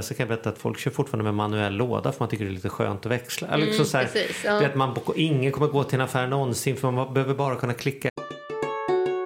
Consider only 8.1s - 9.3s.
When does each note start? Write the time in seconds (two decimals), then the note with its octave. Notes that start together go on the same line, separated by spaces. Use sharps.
8.17 D5
8.30 D5
8.50 A4
8.62 C#5
8.88 F#4
9.06 C#5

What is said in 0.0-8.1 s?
Så kan jag berätta att folk kör fortfarande med manuell låda för man tycker det är lite skönt att växla. Eller liksom så här, Mm, precis, ja. att man, ingen kommer gå till en affär någonsin för man behöver bara kunna klicka